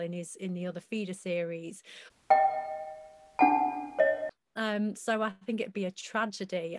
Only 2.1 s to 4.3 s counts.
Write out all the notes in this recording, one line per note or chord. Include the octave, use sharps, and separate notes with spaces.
D#5 G5
D4 F#5 A5
C#5 D#5